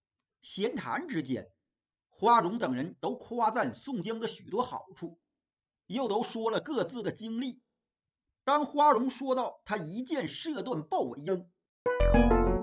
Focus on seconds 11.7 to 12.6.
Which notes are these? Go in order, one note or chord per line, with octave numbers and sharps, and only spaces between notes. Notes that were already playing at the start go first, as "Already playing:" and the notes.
B4
F1 D5
A#3 B3 G#5
F4 A4
F#3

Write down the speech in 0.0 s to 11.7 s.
闲谈之间，花荣等人都夸赞宋江的许多好处，又都说了各自的经历。当花荣说到他一箭射断豹尾鹰、